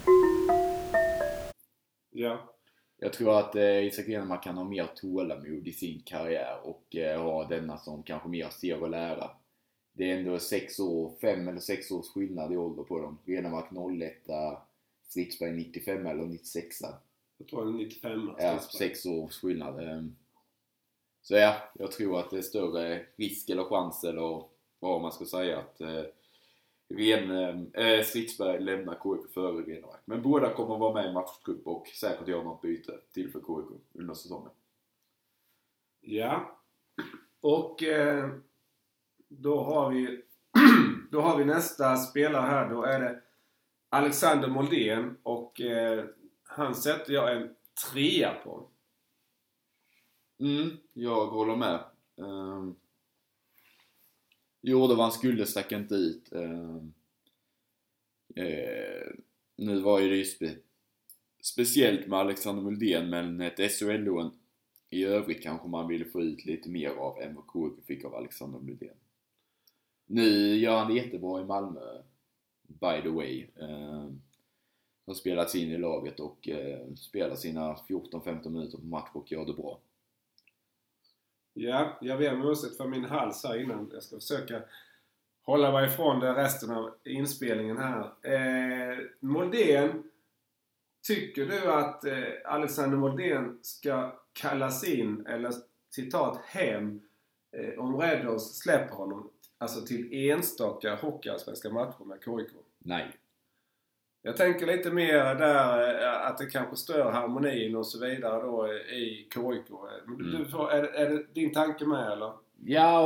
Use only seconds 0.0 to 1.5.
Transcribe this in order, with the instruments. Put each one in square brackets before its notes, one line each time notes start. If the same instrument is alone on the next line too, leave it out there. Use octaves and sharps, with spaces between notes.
[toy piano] F#4
E4
F5
E5
D5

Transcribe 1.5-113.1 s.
ja. Jag tror att eh, Isak Renemark kan ha mer tålamod i sin karriär och eh, ha denna som kanske mer ser och lära. Det är ändå sex år, fem eller sex års skillnad i ålder på dem. Renemark 01, Stridsberg 95 eller 96. Jag tror det är 95 Ja, sex års skillnad. Ehm. Så ja, jag tror att det är större risk eller chans eller vad man ska säga att eh, Ren, eh, Stridsberg lämnar KIK före Renemark. Men båda kommer vara med i matchtrupp och säkert göra något byte till för KIK under säsongen. Ja. Och eh, då har vi då har vi nästa spelare här. Då är det Alexander Moldén och eh, han sätter jag en trea på. Mm, jag håller med. Ehm, um, gjorde vad han skulle, stack inte ut. Um, eh, nu var ju det just spe, speciellt med Alexander Muldén, men ett SHL-lån i övrigt kanske man ville få ut lite mer av än vad KHP fick av Alexander Moldén. Nu gör han det jättebra i Malmö, by the way. Eh, har spelats in i laget och eh, spelar sina 14-15 minuter på match och gör det bra. Ja, jag ber om ursäkt för min hals här innan. Jag ska försöka hålla mig ifrån det resten av inspelningen här. Eh, Moldén. Tycker du att eh, Alexander Moldén ska kallas in, eller citat hem, eh, om Reddors släpper honom, alltså till enstaka hockeyallsvenska matcher med KIK? Nej. Jag tänker lite mer där eh, att det kanske stör harmonin och så vidare då i KIK. Mm. är, är det din tanke med eller? Ja,